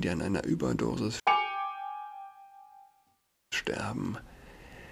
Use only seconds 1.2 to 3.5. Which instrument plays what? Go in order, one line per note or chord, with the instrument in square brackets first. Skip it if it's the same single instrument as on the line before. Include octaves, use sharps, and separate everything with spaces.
[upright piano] G5 G#5 D6 C#7 F7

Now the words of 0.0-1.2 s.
die an einer Überdosis